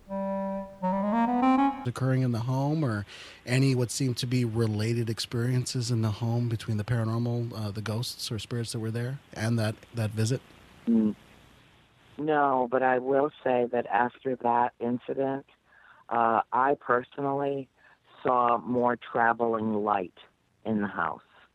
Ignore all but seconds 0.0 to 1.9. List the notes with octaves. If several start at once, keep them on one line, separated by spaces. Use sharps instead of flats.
G3
F#3
G3
G#3
A#3
B3
C4
C#4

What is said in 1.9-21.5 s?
occurring in the home, or any what seemed to be related experiences in the home between the paranormal, uh, the ghosts or spirits that were there, and that that visit? Mm. No, but I will say that after that incident, uh, I personally saw more traveling light in the house